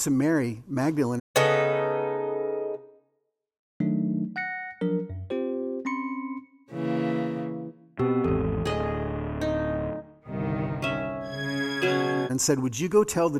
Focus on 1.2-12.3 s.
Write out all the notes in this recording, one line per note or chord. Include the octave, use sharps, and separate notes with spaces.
C#3 B3 D#4 A4
D#3 F#3 A3 D4 D#4
F#5 F#6 A#6 C#7
F3 F#3 D4 A#4
F#2
C4 F4 G4 C5
C4 C#4 B5 C6 C#7
C#3 E3 A#3
B2 C4 G4 E6
G#1 E2 A4
D1 G#4 D#5
D#4
G1 C2 D#3
C#4 E5
C#3 G#6
B2 F#3 C#4